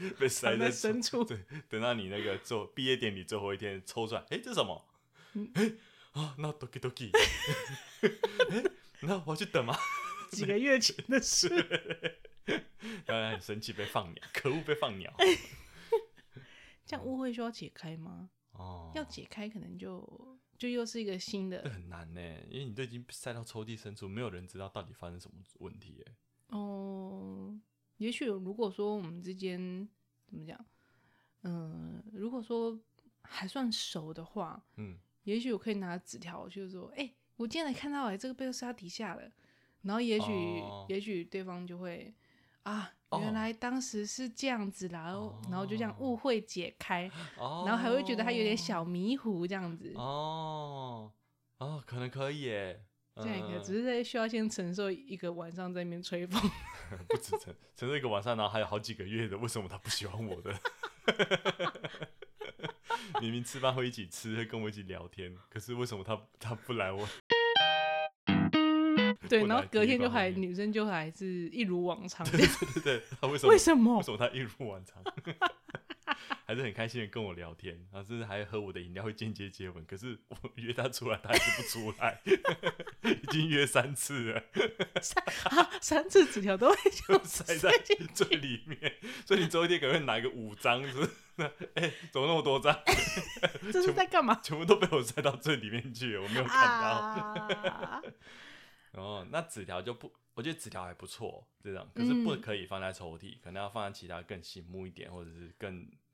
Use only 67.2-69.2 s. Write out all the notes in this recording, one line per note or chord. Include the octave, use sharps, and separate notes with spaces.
A#4
D#5 G5
E2 G2
D#4
G#3 B4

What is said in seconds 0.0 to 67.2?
被塞在在深处。对，等到你那个做毕业典礼最后一天抽出来，哎、这是什么？嗯哎、啊，那 doki doki，哎、那我要去等吗？几个月前的事，当然很生气，被放鸟，可恶，被放鸟。这样误会需要解开吗？哦，要解开，可能就就又是一个新的很难呢，因为你都已经塞到抽屉深处，没有人知道到底发生什么问题耶。哦。也许如果说我们之间怎么讲，嗯、如果说还算熟的话，嗯，也许我可以拿纸条，就是说，哎、我今天才看到、哎，这个被杀底下了。然后也许、哦也许对方就会啊，哦原来当时是这样子啦，然后然后就这样误会解开，哦，然后还会觉得他有点小迷糊这样子。哦哦，可能可以耶。这样一个，嗯只是在需要先承受一个晚上在那边吹风。不止承承受一个晚上，然后还有好几个月的，为什么他不喜欢我的？明明吃饭会一起吃，会跟我一起聊天，可是为什么他他不来我？